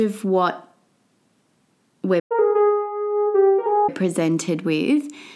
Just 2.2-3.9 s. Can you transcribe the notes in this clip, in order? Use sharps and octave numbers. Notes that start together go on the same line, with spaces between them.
A#4
G#4
G#4
G4
A#4
G#4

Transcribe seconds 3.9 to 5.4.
presented with